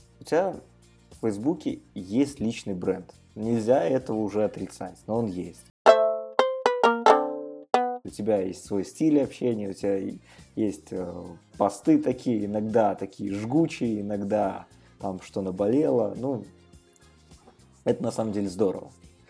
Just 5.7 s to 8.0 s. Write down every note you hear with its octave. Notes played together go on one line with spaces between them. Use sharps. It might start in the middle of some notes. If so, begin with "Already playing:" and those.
A3 C5 E5
C5
B4
A#3 A#4
D3 C4 A4
B3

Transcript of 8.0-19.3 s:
У тебя есть свой стиль общения, у тебя есть э, посты такие, иногда такие жгучие, иногда там что наболело. Ну, это на самом деле здорово.